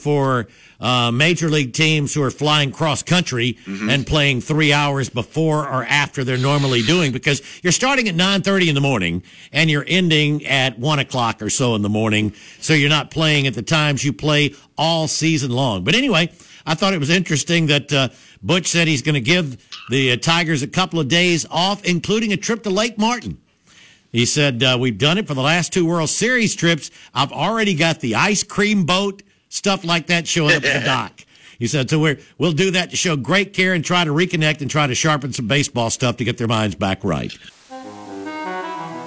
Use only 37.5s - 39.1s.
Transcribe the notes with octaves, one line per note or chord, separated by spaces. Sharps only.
C4
G#2
G2
D#4
F#3
E4
E3
B2